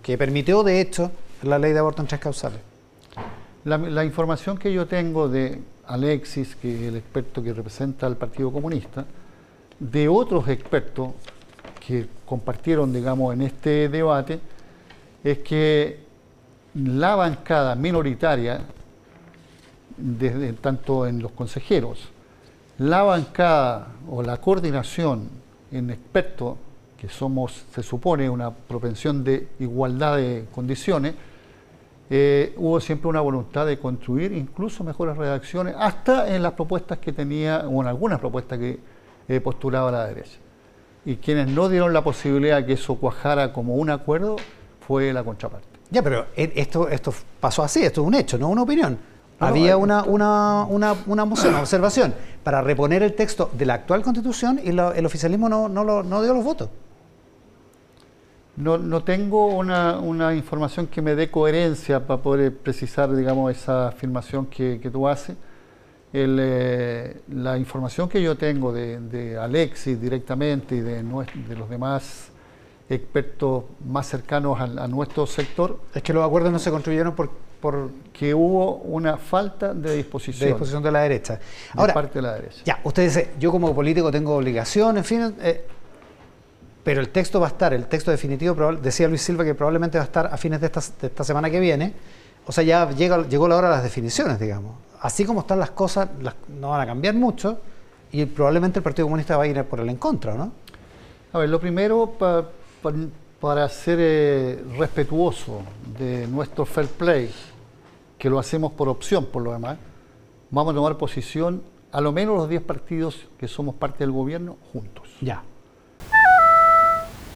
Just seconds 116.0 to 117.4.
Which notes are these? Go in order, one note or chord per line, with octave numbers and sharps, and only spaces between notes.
A5
F#5
E5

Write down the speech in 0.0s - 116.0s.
que permitió de hecho la ley de aborto en tres causales? La información que yo tengo de Alexis, que es el experto que representa al Partido Comunista, de otros expertos que compartieron, digamos, en este debate, es que la bancada minoritaria, desde, tanto en los consejeros, la bancada o la coordinación en expertos, que somos, se supone, una propensión de igualdad de condiciones, eh, hubo siempre una voluntad de construir incluso mejores redacciones, hasta en las propuestas que tenía, o en algunas propuestas que eh, postulaba la derecha. Y quienes no dieron la posibilidad de que eso cuajara como un acuerdo fue la contraparte. Ya, pero esto, esto pasó así, esto es un hecho, no una opinión. Había una, una, una, una moción, una observación, para reponer el texto de la actual constitución y el oficialismo no, no, no dio los votos. No, no tengo una, una, información que me dé coherencia para poder precisar, digamos, esa afirmación que, que tú haces. El, eh, la información que yo tengo de, de Alexis directamente y de, de, los demás expertos más cercanos a, nuestro sector... Es que los acuerdos no se construyeron por, por... Que hubo una falta de disposición. De disposición de la derecha. Ahora, parte de la derecha. Ya, usted dice, yo como político tengo obligación, en fin... Eh, pero el texto va a estar, el texto definitivo, decía Luis Silva que probablemente va a estar a fines de esta, semana que viene, o sea, ya llega, llegó la hora de las definiciones, digamos. Así como están las cosas, no van a cambiar mucho y probablemente el Partido Comunista va a ir por el en contra, ¿no? A ver, lo primero, para ser eh, respetuoso de nuestro fair play, que lo hacemos por opción por lo demás, vamos a tomar posición a lo menos los 10 partidos que somos parte del gobierno juntos. Ya.